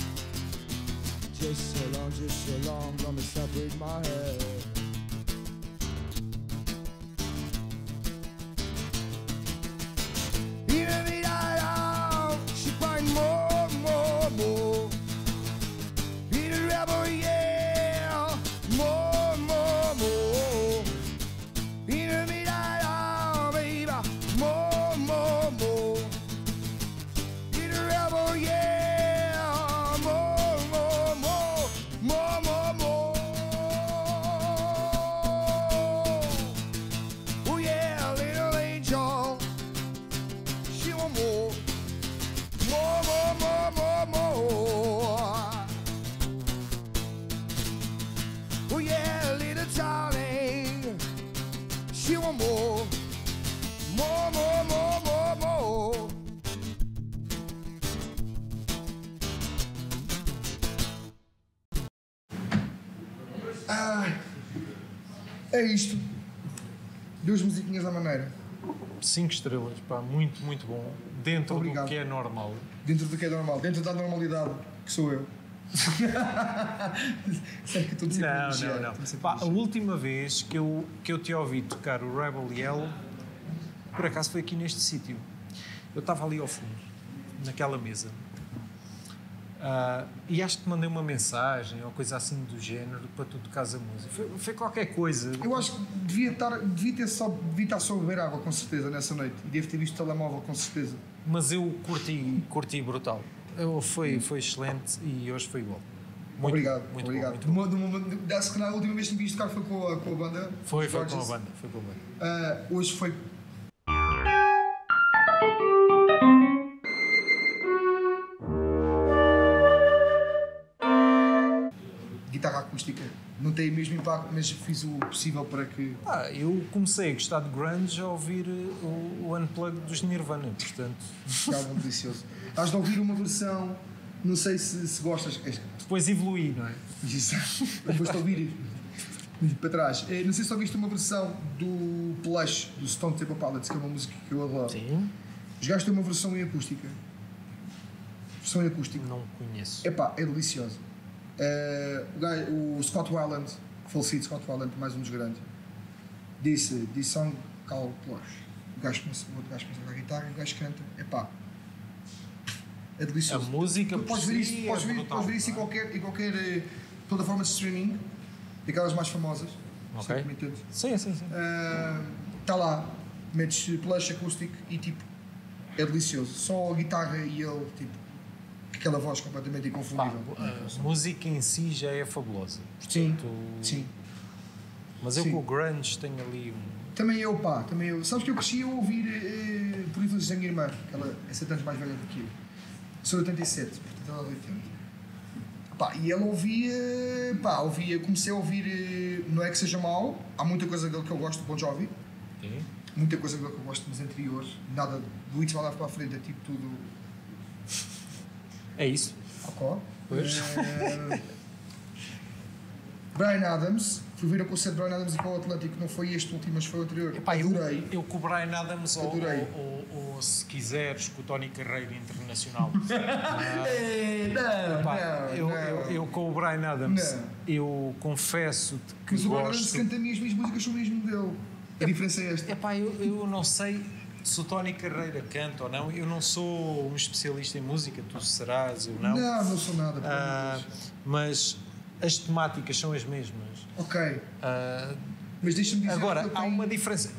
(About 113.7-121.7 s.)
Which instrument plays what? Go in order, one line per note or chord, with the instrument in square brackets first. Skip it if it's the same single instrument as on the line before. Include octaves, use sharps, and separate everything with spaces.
[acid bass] D#2 [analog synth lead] D6
[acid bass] C2
[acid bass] G4 [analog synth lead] G#5
[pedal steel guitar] F6
A5
E5
A4
G4
G4
D#5
C4
C#4
[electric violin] C7
F#4
[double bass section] D#2
[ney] D5
[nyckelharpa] C4 [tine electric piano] A#4 [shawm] D5 [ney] E5